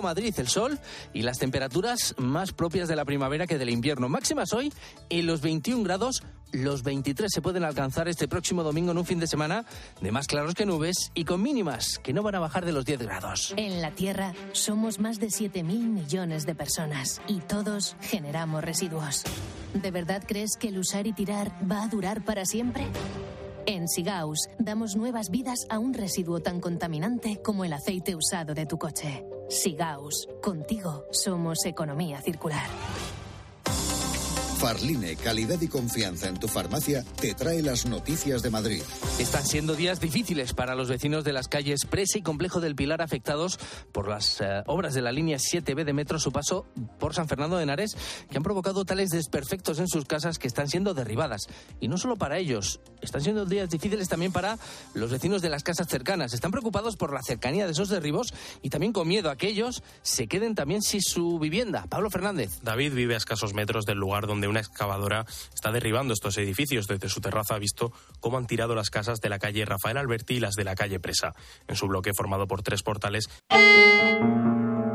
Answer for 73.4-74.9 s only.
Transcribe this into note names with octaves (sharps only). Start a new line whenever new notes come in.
A3 G#4
G#3
A3
A#2 A#3
A#2 A#3
A3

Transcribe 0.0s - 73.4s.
a Madrid, el sol y las temperaturas más propias de la primavera que del invierno. Máximas hoy en los 21 grados, los 23 se pueden alcanzar este próximo domingo en un fin de semana de más claros que nubes y con mínimas que no van a bajar de los 10 grados. En la Tierra somos más de 7.000 millones de personas y todos generamos residuos. ¿De verdad crees que el usar y tirar va a durar para siempre? En Sigaus damos nuevas vidas a un residuo tan contaminante como el aceite usado de tu coche. Sigaus, contigo somos economía circular. Farline, calidad y confianza en tu farmacia, te trae las noticias de Madrid. Están siendo días difíciles para los vecinos de las calles Presa y Complejo del Pilar afectados por las eh, obras de la línea 7B de metro su paso por San Fernando de Henares que han provocado tales desperfectos en sus casas que están siendo derribadas. Y no solo para ellos, están siendo días difíciles también para los vecinos de las casas cercanas. Están preocupados por la cercanía de esos derribos y también con miedo a que ellos se queden también sin su vivienda. Pablo Fernández. David vive a escasos metros del lugar donde una excavadora está derribando estos edificios. Desde su terraza ha visto cómo han tirado las casas de la calle Rafael Alberti y las de la calle Presa. En su bloque, formado por tres portales,